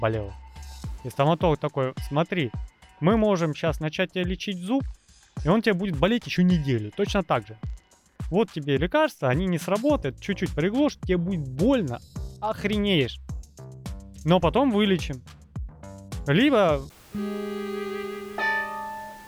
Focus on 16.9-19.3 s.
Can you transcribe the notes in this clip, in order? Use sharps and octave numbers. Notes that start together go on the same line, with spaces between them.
G#3 G4 G#4
D5 D#5 A5